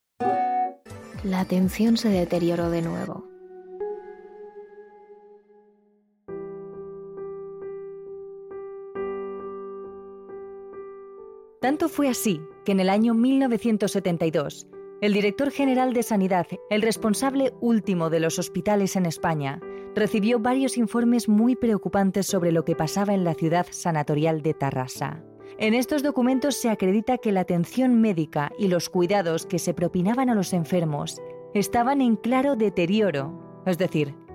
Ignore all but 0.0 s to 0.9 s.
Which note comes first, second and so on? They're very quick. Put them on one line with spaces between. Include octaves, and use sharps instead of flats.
B3 G4 C#4 F#4